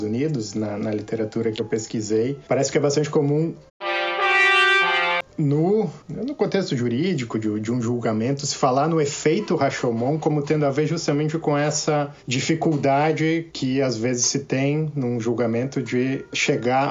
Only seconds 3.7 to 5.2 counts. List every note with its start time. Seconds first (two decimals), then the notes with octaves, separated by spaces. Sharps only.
3.81 F3 G3
4.18 F#4 G4
4.82 F3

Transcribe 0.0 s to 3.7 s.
Unidos, na, na literatura que eu pesquisei, parece que é bastante comum